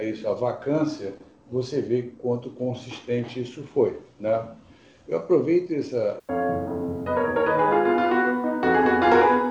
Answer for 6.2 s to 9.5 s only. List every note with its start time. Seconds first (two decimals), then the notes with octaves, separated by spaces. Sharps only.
6.29 F2 C#5 F5
6.48 F#1
6.67 F2
6.87 F#1
7.06 B3 B4 D#5
7.16 A#4 C#5
7.26 D#2
7.36 A#4 C#5
7.46 D#3 B4 D#5
7.59 G#4 B4
7.65 G#3
7.71 F4 G#4
7.85 B3 F4
7.98 F4
8.05 B3
8.11 F#4
8.24 B3
8.44 D#4
8.63 F2 F#4
8.74 G#4
8.82 B3 F#4
9.01 B3 F4 G#4
9.11 F#4 A#4
9.21 B3 G#4 B4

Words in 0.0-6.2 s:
a isso a vacância, você vê quanto consistente isso foi. Né? Eu aproveito essa,